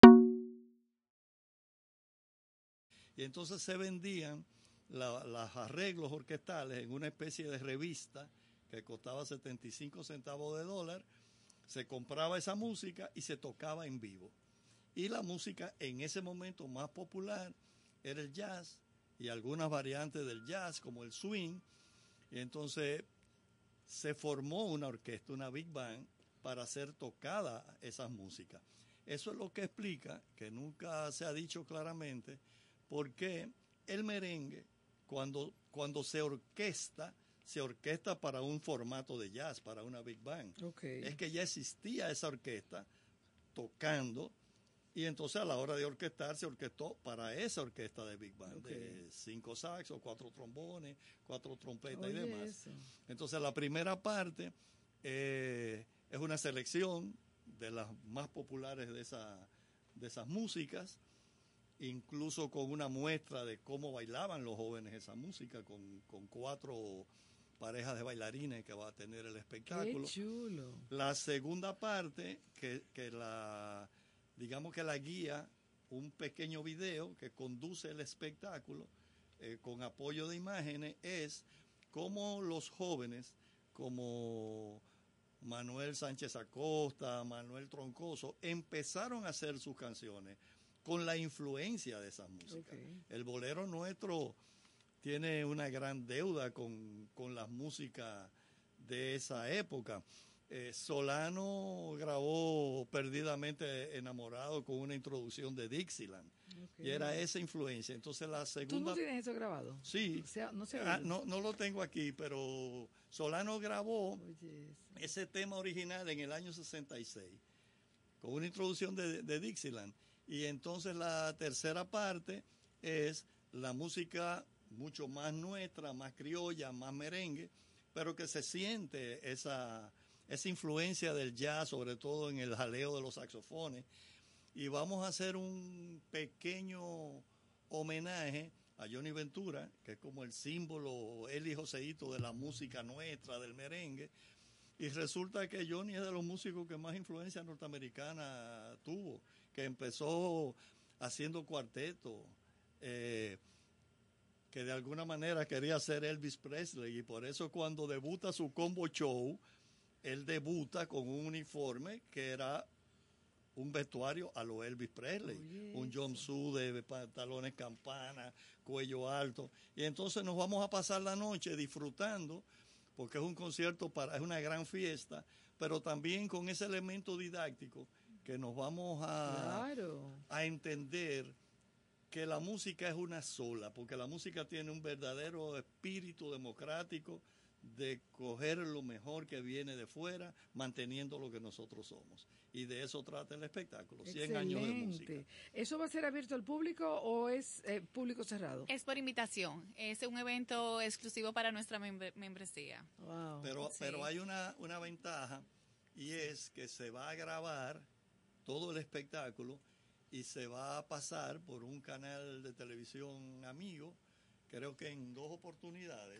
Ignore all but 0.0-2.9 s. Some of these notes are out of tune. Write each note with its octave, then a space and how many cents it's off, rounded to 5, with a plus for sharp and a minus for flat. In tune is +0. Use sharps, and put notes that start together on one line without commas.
A#3 +25 F#4 +0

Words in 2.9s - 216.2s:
Y entonces se vendían la- los arreglos orquestales en una especie de revista que costaba 75 centavos de dólar, se compraba esa música y se tocaba en vivo. Y la música en ese momento más popular era el jazz y algunas variantes del jazz como el swing. Y entonces se formó una orquesta, una big band, para hacer tocada esas músicas. Eso es lo que explica, que nunca se ha dicho claramente, por qué el merengue, cuando, cuando se orquesta, se orquesta para un formato de jazz, para una big band. Es que ya existía esa orquesta tocando y entonces a la hora de orquestar se orquestó para esa orquesta de Big Band, de cinco saxos, cuatro trombones, cuatro trompetas y demás. eso. Entonces la primera parte eh, es una selección de las más populares de esa, de esas músicas, incluso con una muestra de cómo bailaban los jóvenes esa música, con, con cuatro parejas de bailarines que va a tener el espectáculo. Qué chulo. La segunda parte, que, que la, digamos que la guía, un pequeño video que conduce el espectáculo eh, con apoyo de imágenes, es cómo los jóvenes, como Manuel Sánchez Acosta, Manuel Troncoso, empezaron a hacer sus canciones con la influencia de esas músicas. El bolero nuestro tiene una gran deuda con, con las músicas de esa época. Eh, Solano grabó Perdidamente Enamorado con una introducción de Dixieland. Y era esa influencia. Entonces la segunda... ¿Tú no tienes eso grabado? Sí. no, ah, no, no, lo tengo aquí, pero Solano grabó ese tema original en el año 66 con una introducción de, de Dixieland. Y entonces la tercera parte es la música mucho más nuestra, más criolla, más merengue, pero que se siente esa, esa influencia del jazz, sobre todo en el jaleo de los saxofones. Y vamos a hacer un pequeño homenaje a Johnny Ventura, que es como el símbolo, él y Joseito de la música nuestra, del merengue. Y resulta que Johnny es de los músicos que más influencia norteamericana tuvo, que empezó haciendo cuarteto. Eh, que de alguna manera quería ser Elvis Presley y por eso cuando debuta su combo show, él debuta con un uniforme que era un vestuario a lo Elvis Presley, un jumpsuit de pantalones campana, cuello alto. Y entonces nos vamos a pasar la noche disfrutando, porque es un concierto para, es una gran fiesta, pero también con ese elemento didáctico que nos vamos a, a entender que la música es una sola, porque la música tiene un verdadero espíritu democrático de coger lo mejor que viene de fuera, manteniendo lo que nosotros somos. Y de eso trata el espectáculo, 100 años de música. ¿Eso va a ser abierto al público o es eh, público cerrado? Es por invitación, es un evento exclusivo para nuestra membresía. Pero, pero hay una, una ventaja y es que se va a grabar todo el espectáculo y se va a pasar por un canal de televisión amigo, creo que en dos oportunidades.